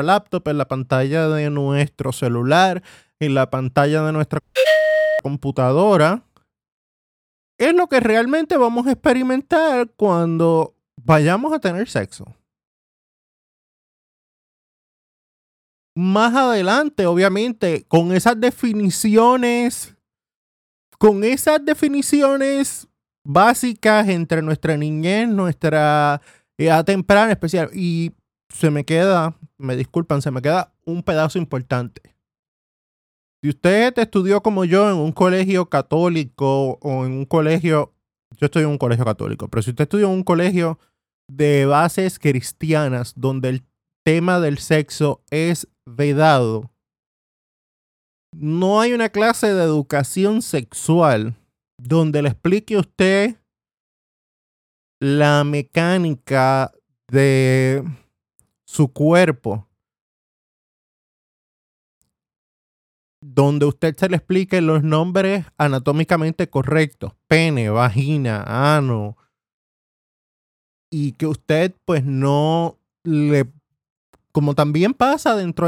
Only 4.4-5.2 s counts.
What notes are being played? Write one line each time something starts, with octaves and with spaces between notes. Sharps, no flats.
C5
D#5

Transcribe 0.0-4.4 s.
laptop, en la pantalla de nuestro celular, en la pantalla de nuestra